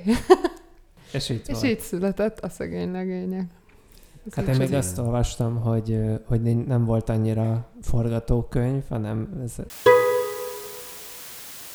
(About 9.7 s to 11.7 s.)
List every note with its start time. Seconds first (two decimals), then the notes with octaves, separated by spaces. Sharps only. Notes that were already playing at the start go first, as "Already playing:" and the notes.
9.86 G#4 B4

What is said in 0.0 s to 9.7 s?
Okay. És így És így született a szegény legények. Ez Hát én még azt olvastam, hogy, hogy nem volt annyira forgatókönyv, hanem ez,